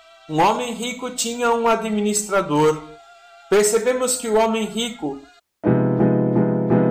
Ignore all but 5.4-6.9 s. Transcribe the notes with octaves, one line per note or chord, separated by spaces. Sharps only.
C3 F3 G#3 B3 D#4
C3 F3 G#3 B3 D#4
C3 F3 G#3 B3 D#4
C3 F3 G#3 B3 D#4